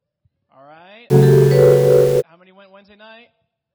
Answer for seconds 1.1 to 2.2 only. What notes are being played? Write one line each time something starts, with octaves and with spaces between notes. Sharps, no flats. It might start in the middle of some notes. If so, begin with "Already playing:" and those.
Already playing: C#3 F#3 A3 F#4 G#4
G4 A4
B4 C#5